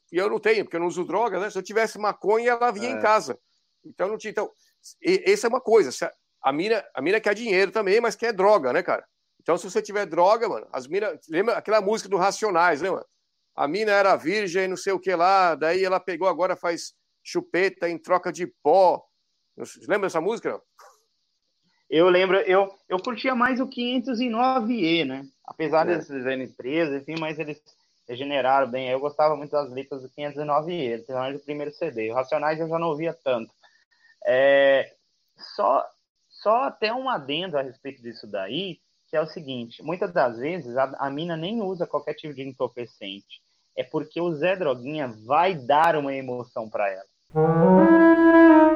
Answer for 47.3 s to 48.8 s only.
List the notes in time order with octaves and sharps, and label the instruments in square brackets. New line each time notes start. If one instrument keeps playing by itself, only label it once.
[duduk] D#3
E3
F#3
E4
E4
E4
E4
D#4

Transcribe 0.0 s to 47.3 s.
E eu, eu, não tenho, porque eu não uso droga, né? Se eu tivesse maconha, ela vinha é. em casa. Então não tinha. Então, essa é uma coisa. A mina, a mina quer dinheiro também, mas quer droga, né, cara? Então, se você tiver droga, mano, as minas. Lembra aquela música do Racionais, né, mano? A mina era virgem, não sei o que lá, daí ela pegou, agora faz chupeta em troca de pó. Lembra dessa música, não? Eu lembro, eu, eu curtia mais o 509E, né? Apesar é. deles serem presos, enfim, mas eles regeneraram bem. Eu gostava muito das letras do 509E, principalmente do primeiro CD. O Racionais eu já não ouvia tanto. É, só, só até um adendo a respeito disso daí, que é o seguinte: muitas das vezes a, a mina nem usa qualquer tipo de entorpecente. É porque o Zé Droguinha vai dar uma emoção para ela.